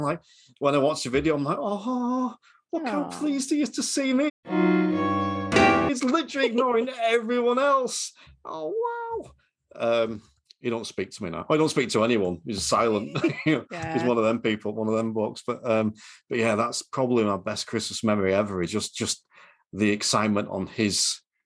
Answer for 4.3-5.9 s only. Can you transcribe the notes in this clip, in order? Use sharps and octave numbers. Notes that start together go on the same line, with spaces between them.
F#3 D#4 F4
G2 C#5
E2 E3 C4 G4 C#5